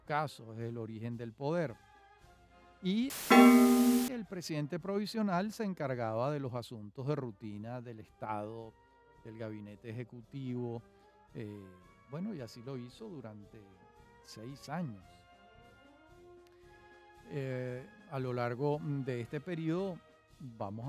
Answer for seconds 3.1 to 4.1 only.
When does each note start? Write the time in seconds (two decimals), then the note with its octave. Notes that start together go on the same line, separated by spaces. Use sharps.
3.31 A#3 B3 G4 A#4 G5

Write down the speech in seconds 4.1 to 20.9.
el presidente provisional se encargaba de los asuntos de rutina del Estado, del gabinete ejecutivo, eh, bueno, y así lo hizo durante seis años. Eh, a lo largo de este periodo vamos